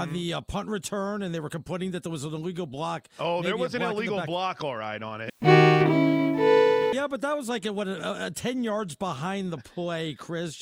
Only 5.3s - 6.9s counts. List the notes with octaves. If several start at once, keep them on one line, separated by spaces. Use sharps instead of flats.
D#3 F#4 G4
C#4 E4
A4 B4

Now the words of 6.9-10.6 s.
Yeah, but that was like a, what a, a ten yards behind the play, Chris.